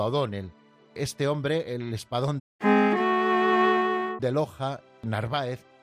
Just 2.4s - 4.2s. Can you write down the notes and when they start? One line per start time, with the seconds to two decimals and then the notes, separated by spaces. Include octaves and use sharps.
2.62 G#3 C4
2.96 A3 F#4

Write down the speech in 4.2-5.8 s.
de Loja, Narváez,